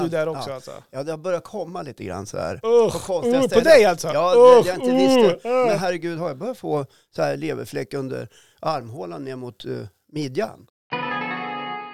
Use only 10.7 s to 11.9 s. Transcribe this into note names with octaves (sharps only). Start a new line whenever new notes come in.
D3 F3 B3 B4
A4
G#4
A4
F#4
G#4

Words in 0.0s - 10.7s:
är du där också Ja. alltså. ja, det har börjat komma lite grann så här. Usch, På konstiga uh, på dig alltså? Ja, det, Usch, jag inte visste. uh, uh. Men herregud, har jag börjat få så här leverfläck under armhålan ner mot uh, midjan?